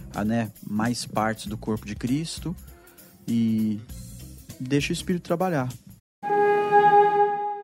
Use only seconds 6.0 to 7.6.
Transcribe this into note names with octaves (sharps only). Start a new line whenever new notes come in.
G#4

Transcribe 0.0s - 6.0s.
né, mais partes do corpo de Cristo e deixe o Espírito trabalhar.